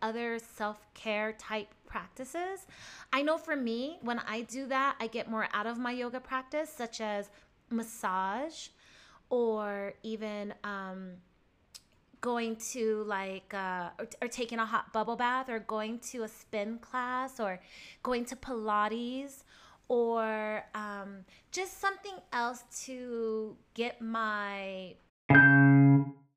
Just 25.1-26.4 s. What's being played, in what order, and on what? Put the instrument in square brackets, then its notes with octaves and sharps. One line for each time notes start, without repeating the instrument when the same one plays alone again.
[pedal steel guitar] C#3 G6